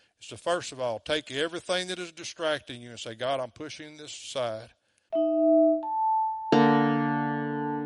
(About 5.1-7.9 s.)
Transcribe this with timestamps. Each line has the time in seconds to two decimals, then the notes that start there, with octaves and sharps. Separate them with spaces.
5.13 D#4 E5
5.83 A5
6.52 D3 A#3 A#5